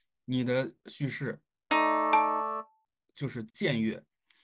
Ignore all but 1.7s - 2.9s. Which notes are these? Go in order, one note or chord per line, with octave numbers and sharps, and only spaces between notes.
A3 D#4 D5 E6
A5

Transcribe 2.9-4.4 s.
就是僭越。